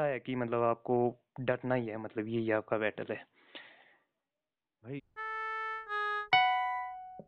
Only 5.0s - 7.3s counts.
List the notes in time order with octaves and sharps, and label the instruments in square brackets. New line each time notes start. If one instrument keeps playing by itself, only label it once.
[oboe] A4
G#4
[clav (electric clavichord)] F#5 [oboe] B5